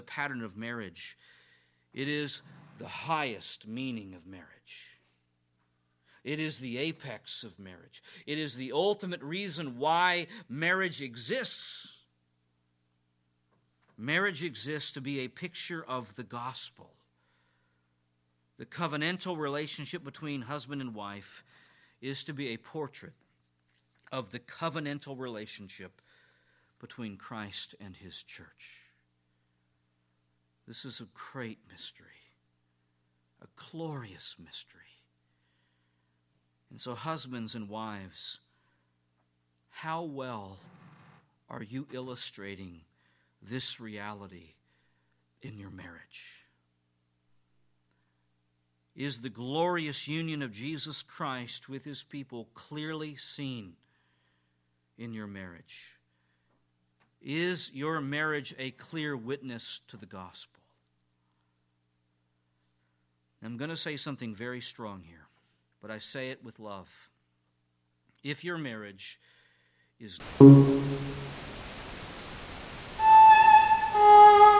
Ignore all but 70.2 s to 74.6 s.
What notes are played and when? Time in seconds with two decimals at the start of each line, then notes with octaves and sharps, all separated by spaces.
70.40 C#3
73.02 A5
73.96 G#4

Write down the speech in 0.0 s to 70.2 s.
pattern of marriage, it is the highest meaning of marriage. It is the apex of marriage. It is the ultimate reason why marriage exists. Marriage exists to be a picture of the gospel. The covenantal relationship between husband and wife is to be a portrait of the covenantal relationship between Christ and his church. This is a great mystery a glorious mystery. And so, husbands and wives, how well are you illustrating this reality in your marriage? Is the glorious union of Jesus Christ with his people clearly seen in your marriage? Is your marriage a clear witness to the gospel? I'm going to say something very strong here, but I say it with love. If your marriage is